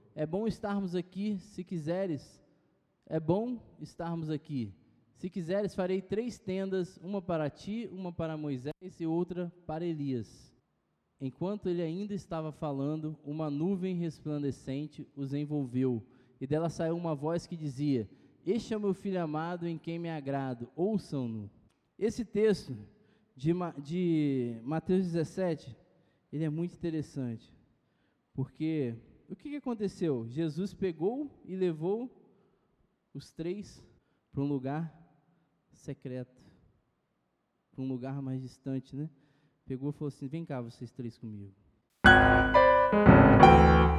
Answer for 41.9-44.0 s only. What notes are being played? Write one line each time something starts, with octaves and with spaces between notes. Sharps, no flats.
G#1 C#2 F#6 G#6
C5 D5 B5
G#3
G#1 A2 C#3 A4
D2 E3 F#4 G5